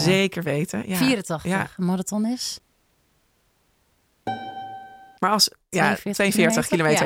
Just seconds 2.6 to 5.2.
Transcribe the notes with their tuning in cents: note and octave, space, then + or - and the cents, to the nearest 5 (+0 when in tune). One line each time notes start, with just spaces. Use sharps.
G5 -20